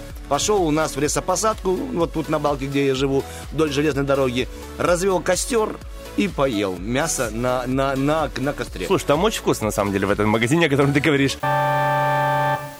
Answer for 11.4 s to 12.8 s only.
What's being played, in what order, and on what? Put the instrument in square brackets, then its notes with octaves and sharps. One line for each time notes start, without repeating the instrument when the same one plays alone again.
[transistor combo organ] C#3 D5 G5 A5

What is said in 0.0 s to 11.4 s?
Пошел у нас в лесопосадку, вот тут на балке, где я живу, вдоль железной дороги, развел костер и поел мясо на, на, на, на костре. Слушай, там очень вкусно, на самом деле, в этом магазине, о котором ты говоришь.